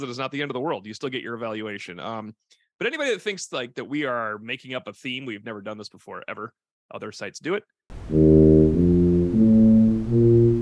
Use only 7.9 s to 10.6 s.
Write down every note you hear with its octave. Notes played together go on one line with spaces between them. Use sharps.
D#2
F2
A2
A#2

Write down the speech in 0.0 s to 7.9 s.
It is not the end of the world. You still get your evaluation. Um, but anybody that thinks like that we are making up a theme, we've never done this before ever. Other sites do it.